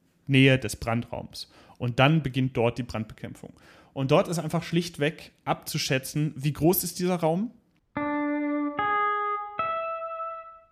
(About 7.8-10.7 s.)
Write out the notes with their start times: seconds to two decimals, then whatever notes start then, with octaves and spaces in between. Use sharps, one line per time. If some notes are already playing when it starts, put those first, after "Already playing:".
7.97 D4
8.79 G#4
9.59 E5